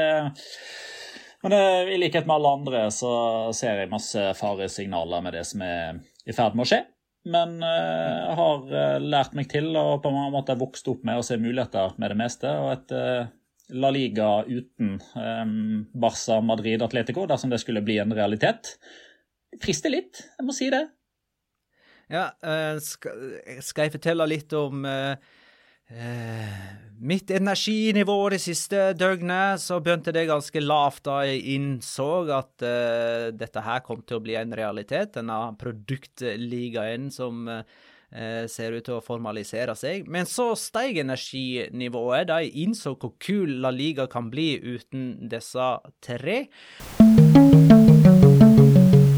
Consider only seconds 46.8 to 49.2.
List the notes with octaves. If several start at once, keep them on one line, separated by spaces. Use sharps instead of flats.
A3
D#3
C#4
D#3
A3
D#3
F#3
C#3
A3
C#3
F#3
C#3